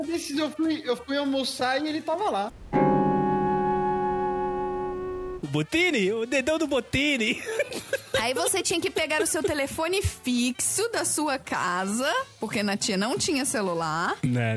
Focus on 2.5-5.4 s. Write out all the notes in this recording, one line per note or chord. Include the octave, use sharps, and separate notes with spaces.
G#2 D3 D#3 G3 C4 C#4 F#4 G#5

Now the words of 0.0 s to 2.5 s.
desses eu fui, eu fui almoçar e ele tava lá.